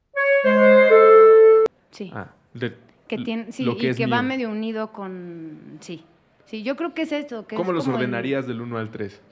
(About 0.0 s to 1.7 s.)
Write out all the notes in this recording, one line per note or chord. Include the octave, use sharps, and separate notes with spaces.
C#5
G#3 C5
A4